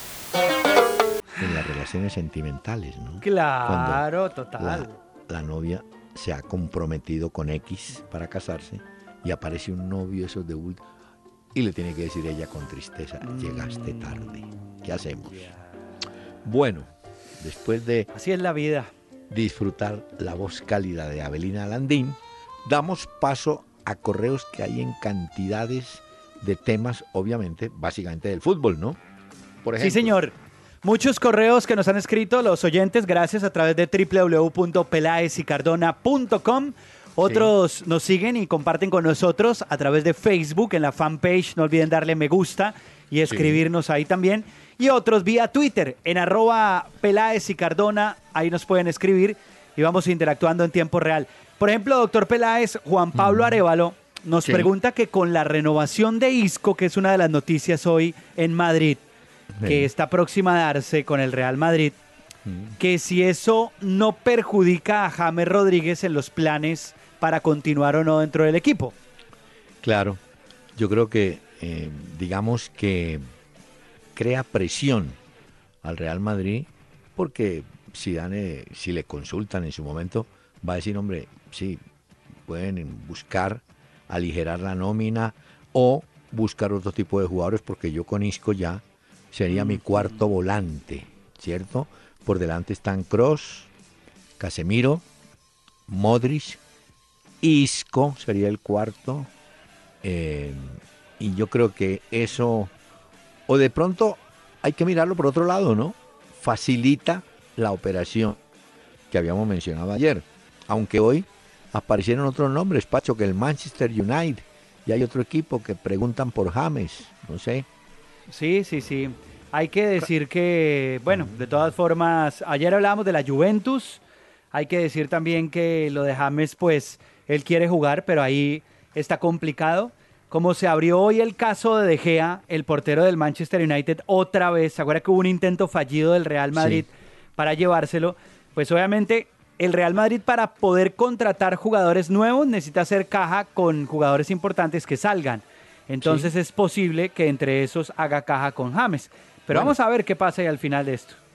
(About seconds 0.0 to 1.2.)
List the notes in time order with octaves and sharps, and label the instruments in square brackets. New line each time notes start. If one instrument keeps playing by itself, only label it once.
[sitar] F3 F#3 B3
C4 D#4
[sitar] G3 A#3 C#4 [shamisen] D4
[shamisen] G3 A#3 B4 [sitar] G#4
[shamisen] A3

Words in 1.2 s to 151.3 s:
en las relaciones sentimentales, ¿no? Claro, total. La, novia se ha comprometido con X para casarse y aparece un novio esos de último y le tiene que decir ella con tristeza, llegaste mm. tarde. ¿Qué hacemos? Bueno, después de... Así es la vida. Disfrutar la voz cálida de Abelina Landín, damos paso a correos que hay en cantidades de temas, obviamente, básicamente del fútbol, ¿no? Por ejemplo, sí, señor. Muchos correos que nos han escrito los oyentes, gracias a través de www.pelaesicardona.com. Otros nos siguen y comparten con nosotros a través de Facebook en la fanpage. No olviden darle me gusta y escribirnos ahí también. Y otros vía Twitter en arroba Peláez y Cardona. Ahí nos pueden escribir y vamos interactuando en tiempo real. Por ejemplo, doctor Peláez, Juan Pablo Arevalo nos pregunta que con la renovación de Isco, que es una de las noticias hoy en Madrid, que está próxima a darse con el Real Madrid, mm. que si eso no perjudica a James Rodríguez en los planes para continuar o no dentro del equipo. Claro, yo creo que eh, digamos que crea presión al Real Madrid porque si, si le consultan en su momento va a decir, hombre, sí, pueden buscar aligerar la nómina o buscar otro tipo de jugadores porque yo con Isco ya sería mi cuarto volante, ¿cierto? Por delante están Cross, Casemiro, Modric, Isco sería el cuarto. Eh, y yo creo que eso, o de pronto hay que mirarlo por otro lado, ¿no? Facilita la operación que habíamos mencionado ayer. Aunque hoy aparecieron otros nombres, Pacho, que el Manchester United. Y hay otro equipo que preguntan por James, no sé. Sí, sí, sí. Hay que decir que, bueno, de todas formas, ayer hablábamos de la Juventus. Hay que decir también que lo de James, pues, él quiere jugar, pero ahí está complicado. Como se abrió hoy el caso de De Gea, el portero del Manchester United, otra vez, ¿se acuerda que hubo un intento fallido del Real Madrid para llevárselo? Pues obviamente el Real Madrid para poder contratar jugadores nuevos necesita hacer caja con jugadores importantes que salgan. Entonces es posible que entre esos haga caja con James. Pero vamos a ver qué pasa ahí al final de esto.